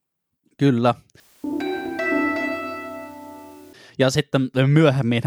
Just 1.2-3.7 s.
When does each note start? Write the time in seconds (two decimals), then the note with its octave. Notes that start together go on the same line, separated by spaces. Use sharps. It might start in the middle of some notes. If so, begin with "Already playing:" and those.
1.44 D4
1.52 E4
1.60 F#4 G5
1.74 F#4
1.85 E4
1.99 E5
2.12 D4
2.36 E5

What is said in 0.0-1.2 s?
Kyllä.